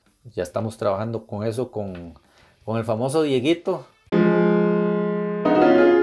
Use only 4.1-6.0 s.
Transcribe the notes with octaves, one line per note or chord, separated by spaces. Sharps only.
F3 G#3
B3 D#4
F#4
C#4 F4
F4 G#4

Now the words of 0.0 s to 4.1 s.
Ya estamos trabajando con eso, con, con el famoso Dieguito,